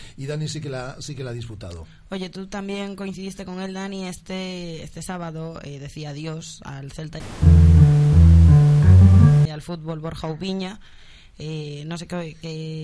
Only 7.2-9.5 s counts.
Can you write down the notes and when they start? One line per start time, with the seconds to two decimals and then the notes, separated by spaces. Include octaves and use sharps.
7.42 E2 D3
7.77 D3
8.12 E2
8.48 D3
8.84 F#2 F#3
9.01 G3
9.12 G3
9.19 D3 A#3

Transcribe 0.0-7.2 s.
y Dani sí que la sí que la ha disputado. Oye, tú también coincidiste con él, Dani, este, este sábado eh, decía adiós al Celta